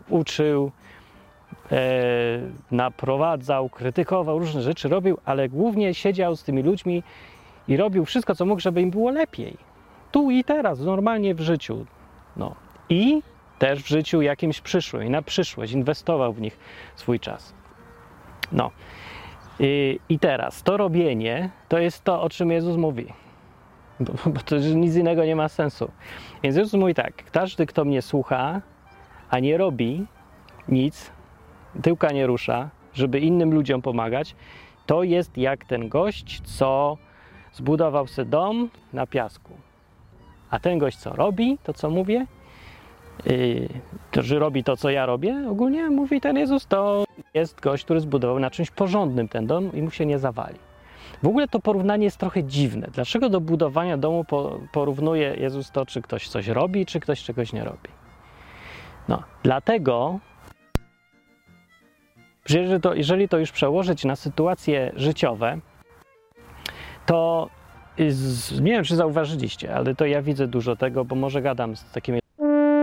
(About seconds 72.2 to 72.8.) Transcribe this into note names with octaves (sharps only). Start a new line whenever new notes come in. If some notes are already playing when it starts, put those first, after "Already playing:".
D4